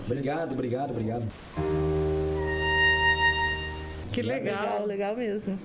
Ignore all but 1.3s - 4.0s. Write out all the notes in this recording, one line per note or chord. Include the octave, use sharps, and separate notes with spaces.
D#2 C6
A#5